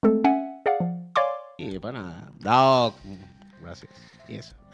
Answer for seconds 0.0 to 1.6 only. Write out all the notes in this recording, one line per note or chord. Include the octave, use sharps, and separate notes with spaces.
G#3 A3 C4 A4
C#4 E5 F#5 G#5
G#4 D5 F5 F#5
F3
C#5 D5 F5 G#5 C6 D6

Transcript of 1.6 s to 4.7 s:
Y pues nada, Doc, gracias. Y eso.